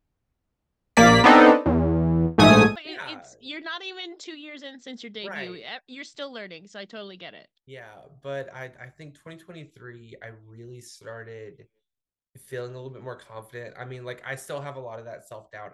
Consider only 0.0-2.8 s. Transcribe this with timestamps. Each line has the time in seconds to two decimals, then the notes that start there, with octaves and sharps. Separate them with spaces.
0.97 A#1 A#3 D5 B6
1.24 B3 C4 D4 D#4 A4
1.66 E2
2.38 A#1 G#2 A3 G#5 D#6